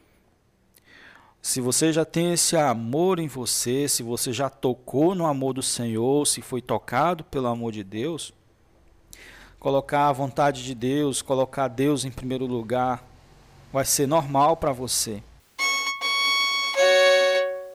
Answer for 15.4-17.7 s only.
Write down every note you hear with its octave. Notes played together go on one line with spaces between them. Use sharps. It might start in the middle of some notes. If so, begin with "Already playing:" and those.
C#6
C#6
F#4 C#5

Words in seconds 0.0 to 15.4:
Se você já tem esse amor em você, se você já tocou no amor do Senhor, se foi tocado pelo amor de Deus, colocar a vontade de Deus, colocar Deus em primeiro lugar, vai ser normal para você,